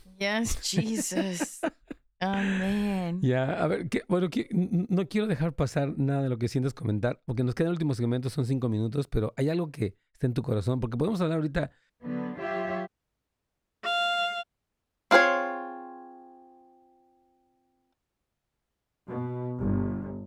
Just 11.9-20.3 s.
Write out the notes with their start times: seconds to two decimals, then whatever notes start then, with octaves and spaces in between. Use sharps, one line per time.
12.03 D3 F#3 B3
12.38 F#3 F4 G4 C#5 E5
13.85 F5
15.11 C4 F4 G#4 C5 C#5
19.07 B2
19.59 G1